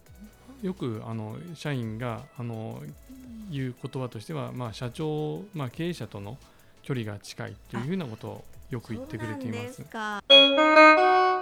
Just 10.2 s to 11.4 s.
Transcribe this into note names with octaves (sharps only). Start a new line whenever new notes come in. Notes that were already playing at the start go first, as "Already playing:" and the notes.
C#4
D#4
D#4
F#4